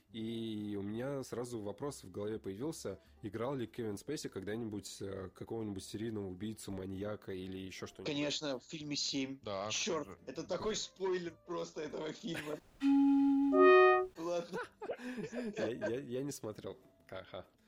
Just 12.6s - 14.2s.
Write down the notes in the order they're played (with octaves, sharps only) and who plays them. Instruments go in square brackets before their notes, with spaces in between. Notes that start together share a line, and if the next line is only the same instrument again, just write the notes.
[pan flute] C#4
[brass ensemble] F#4 [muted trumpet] D#5